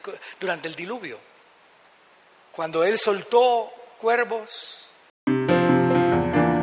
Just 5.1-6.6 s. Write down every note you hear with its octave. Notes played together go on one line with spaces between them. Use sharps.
C3
F3 C4
C3
F3 C4
E2
E3 A#3 D4 F4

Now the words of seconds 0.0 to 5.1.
durante el diluvio. Cuando él soltó cuervos,